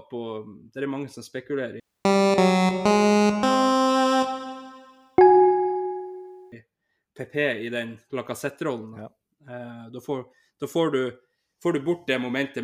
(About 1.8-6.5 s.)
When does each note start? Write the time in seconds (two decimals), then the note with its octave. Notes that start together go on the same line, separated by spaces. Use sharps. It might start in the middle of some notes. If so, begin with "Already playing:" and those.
2.05 G3
2.38 F#3
2.85 G#3
3.43 C4
5.18 F#4 G#5